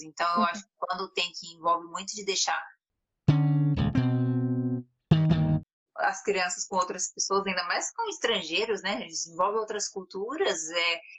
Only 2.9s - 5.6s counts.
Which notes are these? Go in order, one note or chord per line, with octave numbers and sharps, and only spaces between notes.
D3 C#4
D#1 C#2
B2 C4
G2 D#3
G1 D2 D#3 A#3